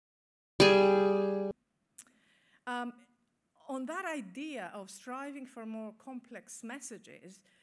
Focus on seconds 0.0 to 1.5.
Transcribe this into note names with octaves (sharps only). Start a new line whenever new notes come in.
G3 G#4